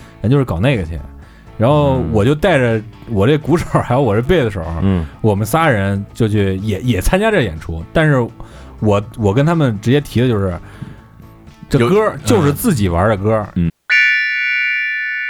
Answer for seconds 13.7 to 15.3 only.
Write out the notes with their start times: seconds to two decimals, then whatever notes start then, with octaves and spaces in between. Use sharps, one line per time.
13.90 F#6 A6 B6 C#7 D7 F7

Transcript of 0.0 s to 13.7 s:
人就是搞那个去。然后嗯。我就带着我这鼓手还有我这贝斯手，嗯。我们仨人就去也也参加这演出，但是我我跟他们直接提的就是，这歌就是自己玩的歌，嗯。